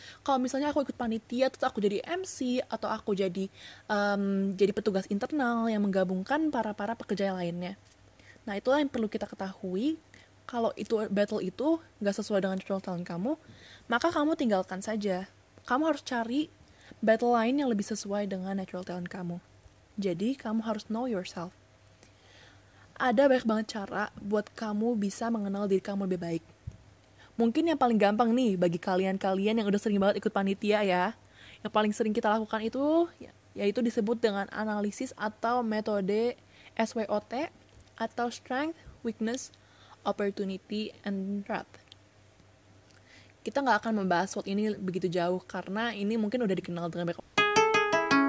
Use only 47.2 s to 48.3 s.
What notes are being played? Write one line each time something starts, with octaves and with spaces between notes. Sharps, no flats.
G#4
A4
G#4
E4
C#4